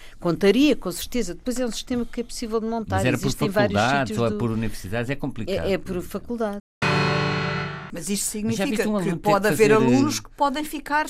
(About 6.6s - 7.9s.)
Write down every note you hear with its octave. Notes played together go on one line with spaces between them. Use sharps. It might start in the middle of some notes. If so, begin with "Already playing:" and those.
A#1 G2 D3 F#3 D#7